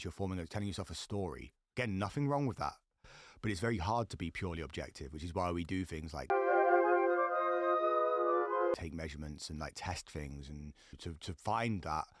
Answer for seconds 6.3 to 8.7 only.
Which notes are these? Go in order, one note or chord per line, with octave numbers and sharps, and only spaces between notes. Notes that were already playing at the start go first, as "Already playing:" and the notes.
Already playing: F4 G4 C5 G5
D5
D#5
F5
G5
G#4 G#5
F5
G4 G5
D#6
D5 D6
D#5 D#6
F4 G#4 B4
D5 D6
C5 C6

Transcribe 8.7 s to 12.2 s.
take measurements and like test things and to, to find that